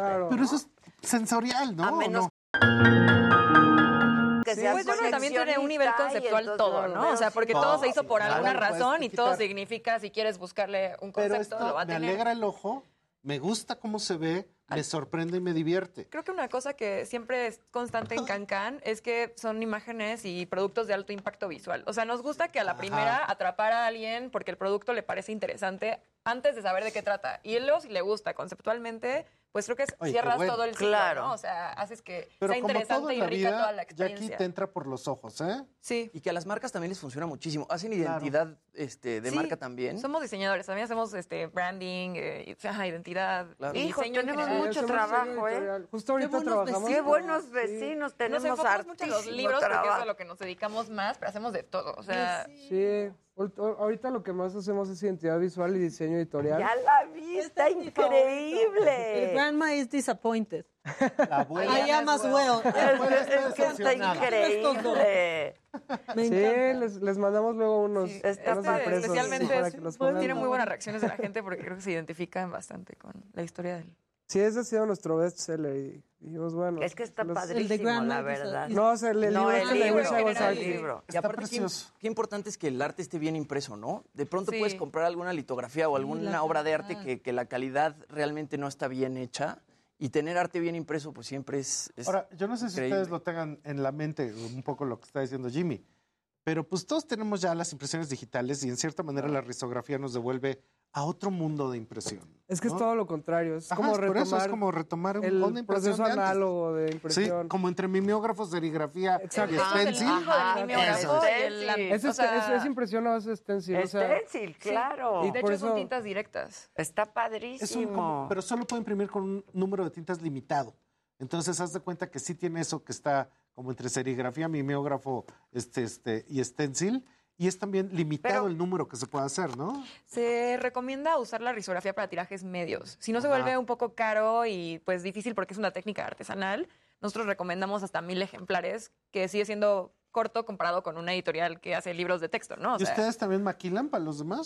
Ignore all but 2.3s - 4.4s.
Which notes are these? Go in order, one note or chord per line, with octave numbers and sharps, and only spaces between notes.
G6
A#2 F6 G#6
A#2
G6 A#6
F3
F6 G#6
A#2
A#3 D#6 G6
D#3
D#6 G6
D#3
F6 G#6
D#3
A#3 F6 G#6
A#3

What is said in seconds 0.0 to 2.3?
Claro. Pero eso es sensorial, ¿no? A menos ¿No?